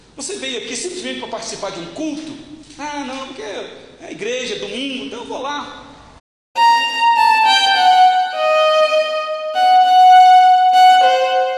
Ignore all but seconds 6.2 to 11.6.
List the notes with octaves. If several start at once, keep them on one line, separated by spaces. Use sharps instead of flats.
A#5
A5
G5
F#5
D#5
F#5
F#5
F#5
C5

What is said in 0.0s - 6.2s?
Você veio aqui simplesmente para participar de um culto? Ah, não, porque é igreja, é domingo, então eu vou lá.